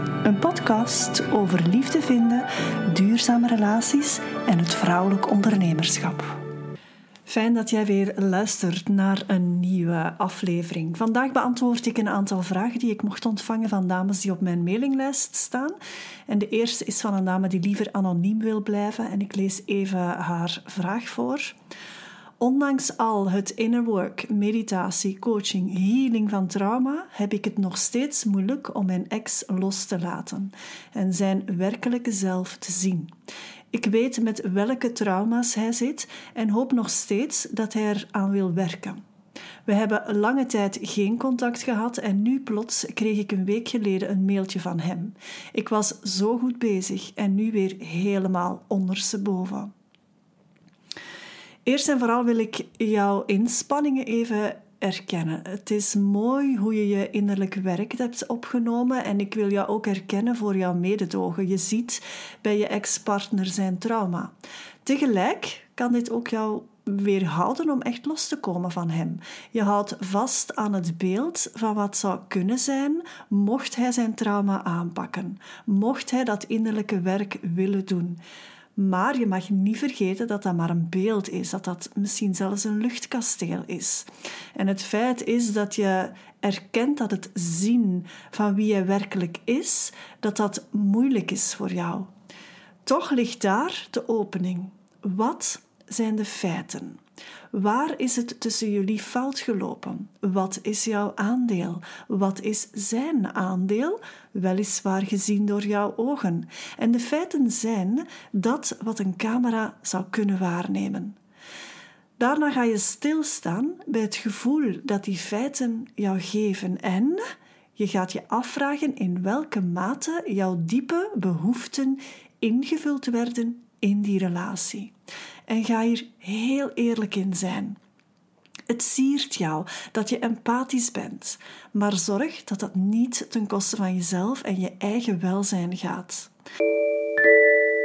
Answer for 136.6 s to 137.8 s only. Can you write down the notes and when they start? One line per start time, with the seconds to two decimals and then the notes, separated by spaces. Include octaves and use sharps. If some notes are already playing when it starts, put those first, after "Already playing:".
Already playing: E4 A4 D5 D7
137.18 A6
137.24 E4 A4 D5 B6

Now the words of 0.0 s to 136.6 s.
Een podcast over liefde vinden, duurzame relaties en het vrouwelijk ondernemerschap. Fijn dat jij weer luistert naar een nieuwe aflevering. Vandaag beantwoord ik een aantal vragen die ik mocht ontvangen van dames die op mijn mailinglijst staan. En de eerste is van een dame die liever anoniem wil blijven en ik lees even haar vraag voor. Ondanks al het inner work, meditatie, coaching, healing van trauma, heb ik het nog steeds moeilijk om mijn ex los te laten en zijn werkelijke zelf te zien. Ik weet met welke trauma's hij zit en hoop nog steeds dat hij er aan wil werken. We hebben lange tijd geen contact gehad en nu plots kreeg ik een week geleden een mailtje van hem. Ik was zo goed bezig en nu weer helemaal ondersteboven. Eerst en vooral wil ik jouw inspanningen even erkennen. Het is mooi hoe je je innerlijk werk hebt opgenomen en ik wil jou ook erkennen voor jouw mededogen. Je ziet bij je ex-partner zijn trauma. Tegelijk kan dit ook jou weerhouden om echt los te komen van hem. Je houdt vast aan het beeld van wat zou kunnen zijn mocht hij zijn trauma aanpakken, mocht hij dat innerlijke werk willen doen. Maar je mag niet vergeten dat dat maar een beeld is, dat dat misschien zelfs een luchtkasteel is. En het feit is dat je erkent dat het zien van wie je werkelijk is, dat dat moeilijk is voor jou. Toch ligt daar de opening. Wat zijn de feiten? Waar is het tussen jullie fout gelopen? Wat is jouw aandeel? Wat is zijn aandeel? Weliswaar gezien door jouw ogen. En de feiten zijn dat wat een camera zou kunnen waarnemen. Daarna ga je stilstaan bij het gevoel dat die feiten jou geven en je gaat je afvragen in welke mate jouw diepe behoeften ingevuld werden in die relatie. En ga hier heel eerlijk in zijn. Het siert jou dat je empathisch bent, maar zorg dat dat niet ten koste van jezelf en je eigen welzijn gaat.